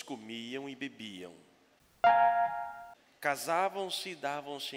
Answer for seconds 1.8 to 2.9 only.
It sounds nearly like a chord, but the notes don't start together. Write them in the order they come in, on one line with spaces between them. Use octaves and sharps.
F5 A#5 G#5